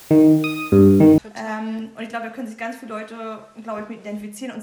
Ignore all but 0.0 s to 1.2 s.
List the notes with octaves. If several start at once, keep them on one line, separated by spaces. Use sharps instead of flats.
D#3
D#6
G2
D#3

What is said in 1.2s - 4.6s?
Ähm, und ich glaube, da können sich ganz viele Leute, glaube ich, mit identifizieren und